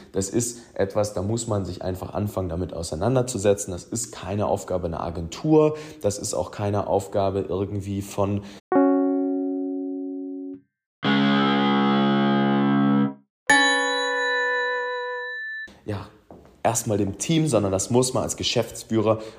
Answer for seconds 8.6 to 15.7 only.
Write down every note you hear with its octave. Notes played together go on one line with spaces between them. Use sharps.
C#4 F#4
C#3 G#3
C#4 B4 A6